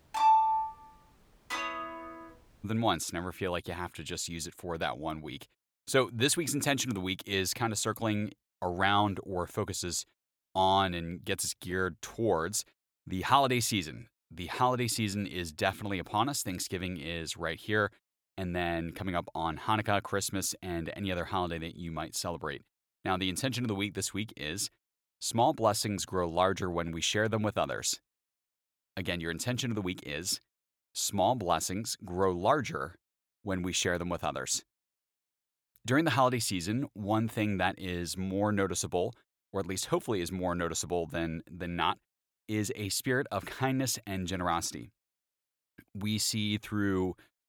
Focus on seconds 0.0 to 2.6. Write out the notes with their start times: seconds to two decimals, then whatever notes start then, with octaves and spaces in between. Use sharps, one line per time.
0.14 A5 D6
1.50 B3 E4 C#5 D#6